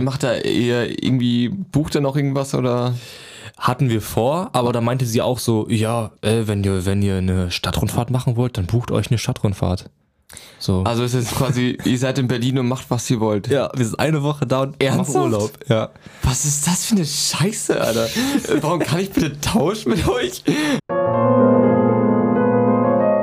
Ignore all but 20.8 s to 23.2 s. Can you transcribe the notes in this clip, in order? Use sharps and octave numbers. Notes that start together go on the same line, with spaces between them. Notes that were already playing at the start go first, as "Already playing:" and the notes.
F3 C#5
A#2
C5
B3
G#3 A#4
F3
G#4
A#2
B3 A4
G#3
F3
A#2 B4
B3 B4
G#3 C5
F3 C#5
D#5